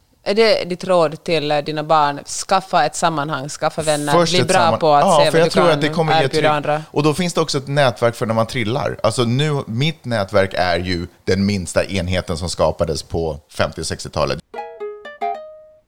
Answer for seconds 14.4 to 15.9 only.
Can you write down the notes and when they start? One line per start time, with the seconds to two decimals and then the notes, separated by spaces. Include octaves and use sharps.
14.54 A#4 E5 G#5
14.80 G#4
15.05 D5
15.21 G#4 F5 G5
15.34 D#5